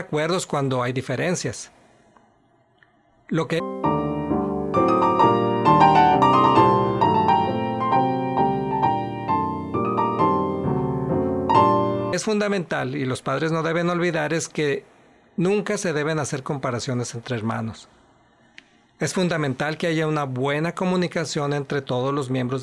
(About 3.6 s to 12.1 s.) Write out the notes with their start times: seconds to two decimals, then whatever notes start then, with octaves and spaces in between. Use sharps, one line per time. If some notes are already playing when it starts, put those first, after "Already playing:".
Already playing: G3 C4 C6
3.83 D#2 D3 A3 D4 A#5 D6
4.30 D2 D3 G3
4.74 A2 F#3 C4 D6
4.88 D#6
5.02 A#5 D6
5.19 A#2 G3 A#3 D4 A#5 D6
5.65 D#2 D#3 G3 D4 A5 C6
5.80 G5 A#5
5.95 F#5 A5
6.10 C3 G3 D4
6.22 A#5 D6
6.33 C6 D#6
6.44 A#5 D6
6.55 C2 A#2 G3 C4 A5 C6
7.01 G2 D#3 F#3 A3 A#5
7.14 A5
7.28 G5 A#5
7.47 A#2 A3 C4
7.80 C6
7.92 C3 F#3 C4 G5 A#5
8.37 D2 C3 G3 G5 A#5
8.71 A5
8.82 A#2 G3 D4 G5 A#5
9.28 F#2 D#3 A3 A5 C6
9.74 A#2 G3 A#3 D4 D6
9.85 D#6
9.97 A#5 D6
10.19 F#2 D#3 G3 C4 A5 C6
10.63 D2 C3 F#3
11.09 F#2 F#3 A3 C4
11.49 A#5
11.54 A#2 G3 D4 A5 C6